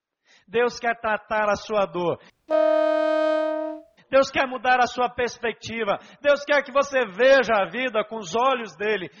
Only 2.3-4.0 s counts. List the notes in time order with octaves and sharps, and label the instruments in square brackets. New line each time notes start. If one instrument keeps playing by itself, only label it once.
[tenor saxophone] D#4 [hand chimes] D#5 E5